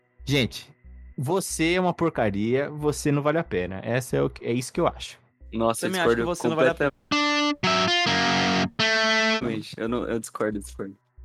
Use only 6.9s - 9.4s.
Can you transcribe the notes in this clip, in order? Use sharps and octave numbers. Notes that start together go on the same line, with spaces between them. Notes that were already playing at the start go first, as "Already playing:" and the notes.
D4
F#3 E5
F4
F#2 A#3
A3